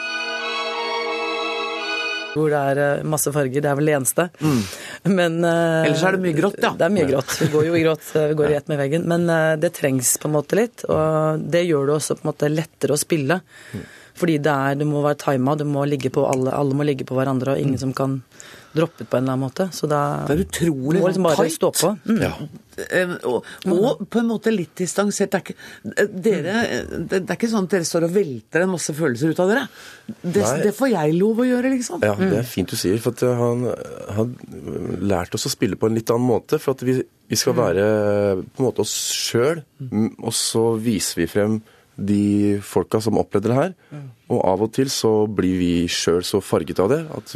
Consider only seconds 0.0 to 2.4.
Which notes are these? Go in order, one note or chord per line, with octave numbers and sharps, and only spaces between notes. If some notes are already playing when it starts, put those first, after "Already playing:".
Already playing: A#3 E4 G#4 D#6 F#6
C#6 E6
A#5 C#6
C#6 E6
D#6 F#6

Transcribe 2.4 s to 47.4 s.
hvor det er uh, masse farger. Det er vel det eneste. Mm. Men uh, Ellers er det mye grått, ja. Det er mye grått. Vi går jo i grått. Vi går i ett med veggen. Men det trengs på en måte litt. Og det gjør det også på en måte lettere å spille. Mm. Fordi det er, du må være tima, du må ligge på alle, alle må ligge på hverandre, og ingen mm. som kan droppe ut på en eller annen måte. Så da Det er utrolig må liksom bare tight. stå på. Mm. Ja. Eh, og, og, på en måte litt distansert. Det er, ikke, eh, dere, det er ikke sånn at dere står og velter en masse følelser ut av dere. Det, det får jeg lov å gjøre, liksom. Ja, det er mm. fint du sier. For eh, han har lært oss å spille på en litt annen måte. For at vi, vi skal mm. være på en måte oss sjøl, og så viser vi frem de folka som opplevde det her. Og av og til så blir vi sjøl så farget av det at